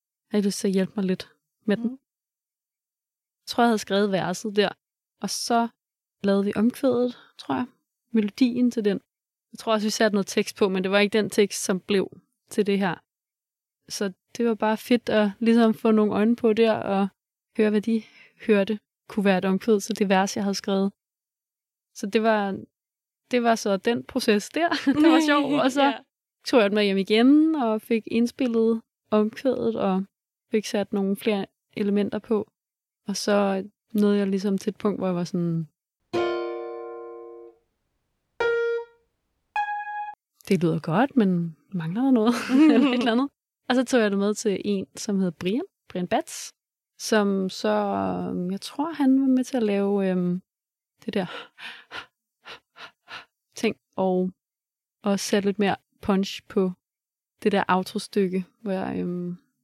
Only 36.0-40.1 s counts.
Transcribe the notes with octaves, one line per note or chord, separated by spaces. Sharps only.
F4 A#4 B4 D5 D#5 F#5
A#4
G#5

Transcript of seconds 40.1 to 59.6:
det lyder godt, men mangler der noget? eller et eller andet. Og så tog jeg det med til en, som hedder Brian, Brian Bats, som så, jeg tror, han var med til at lave øhm, det der ting, og og sætte lidt mere punch på det der autostykke, hvor jeg øhm,